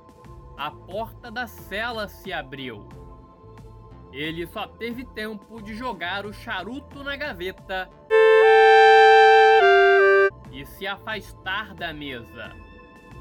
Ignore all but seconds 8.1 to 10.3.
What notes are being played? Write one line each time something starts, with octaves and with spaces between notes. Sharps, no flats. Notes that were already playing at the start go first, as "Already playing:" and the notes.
Already playing: A4 C5
G5
G4 F5
D5